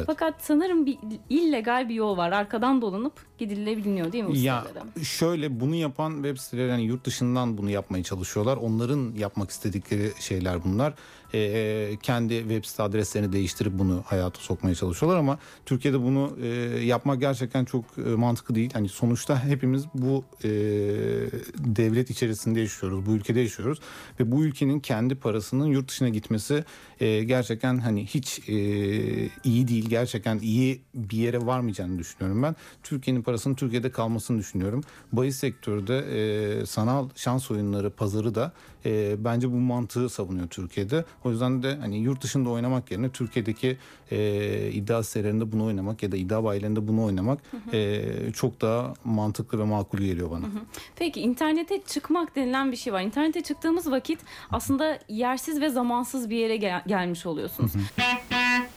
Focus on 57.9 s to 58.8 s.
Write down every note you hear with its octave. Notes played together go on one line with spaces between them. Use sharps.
B3
B3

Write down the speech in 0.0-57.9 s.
Fakat sanırım bir illegal bir yol var. Arkadan dolanıp gidilebiliyor değil mi bu Ya sitelere? şöyle bunu yapan web siteleri yani yurt dışından bunu yapmaya çalışıyorlar. Onların yapmak istedikleri şeyler bunlar. Ee, kendi web site adreslerini değiştirip bunu hayata sokmaya çalışıyorlar ama Türkiye'de bunu e, yapmak gerçekten çok e, mantıklı değil. Hani sonuçta hepimiz bu e, devlet içerisinde yaşıyoruz. Bu ülkede yaşıyoruz ve bu ülkenin kendi parasının yurt dışına gitmesi e, gerçekten hani hiç e, iyi değil. Gerçekten iyi bir yere varmayacağını düşünüyorum ben. Türkiye'nin parasının Türkiye'de kalmasını düşünüyorum. Bahis sektörü de e, sanal şans oyunları pazarı da e, bence bu mantığı savunuyor Türkiye'de. O yüzden de hani yurt dışında oynamak yerine Türkiye'deki e, iddia sitelerinde bunu oynamak ya da iddia bayilerinde bunu oynamak e, çok daha mantıklı ve makul geliyor bana. Peki internete çıkmak denilen bir şey var. İnternete çıktığımız vakit aslında yersiz ve zamansız bir yere gel- gelmiş oluyorsunuz.